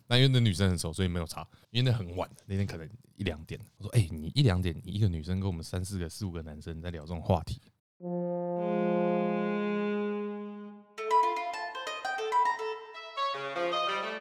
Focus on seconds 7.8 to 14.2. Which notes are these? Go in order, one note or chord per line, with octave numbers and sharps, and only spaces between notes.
F3
G#3
A3
B5
F4
F4
A5
C5
D#5
G5
A4
B5
A#5
A4
E5
C#5
C#3
F3
D#5
G3
A3